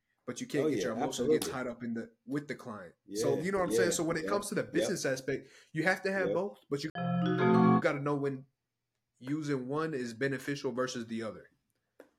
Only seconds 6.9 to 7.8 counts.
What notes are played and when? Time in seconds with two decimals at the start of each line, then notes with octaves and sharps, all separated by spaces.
6.95 C3 F3
7.22 D#4 F#4
7.38 B2 F3 A3 C4 G#4 F6
7.54 F#5 C#6 D6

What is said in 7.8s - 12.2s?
got to know when using one is beneficial versus the other.